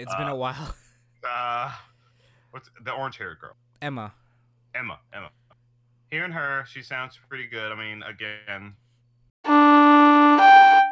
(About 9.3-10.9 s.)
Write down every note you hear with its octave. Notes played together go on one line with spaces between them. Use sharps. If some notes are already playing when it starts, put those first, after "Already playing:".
D4
G5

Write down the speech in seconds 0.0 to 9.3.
It's been a while. Uh, what's the orange-haired girl? Emma. Emma. Emma. Hearing her, she sounds pretty good. I mean, again,